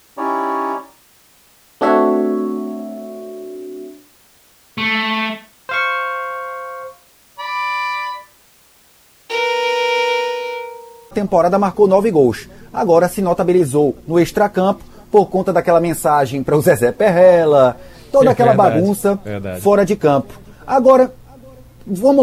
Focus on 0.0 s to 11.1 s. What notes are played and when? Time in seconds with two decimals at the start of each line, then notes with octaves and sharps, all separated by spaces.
0.17 C#4 D#4 E4 G4 C#5 D5
1.81 A3 C4 D4 F#4 C#5 E5
4.78 A3
5.69 C5 F5 C#6
7.39 D5 B5
9.30 A#4 B4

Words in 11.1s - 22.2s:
temporada marcou nove gols. Agora se notabilizou no extracampo por conta daquela mensagem para o Zezé Perrella, toda é aquela verdade, bagunça verdade. fora de campo. Agora, vamos